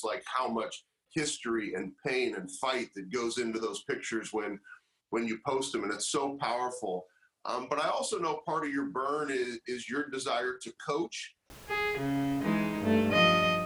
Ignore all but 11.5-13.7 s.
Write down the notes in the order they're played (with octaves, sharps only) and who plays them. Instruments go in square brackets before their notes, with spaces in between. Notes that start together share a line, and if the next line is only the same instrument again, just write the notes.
[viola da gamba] G#4
C#3
E3 G#3 D#4
G2 A3
F3 D#5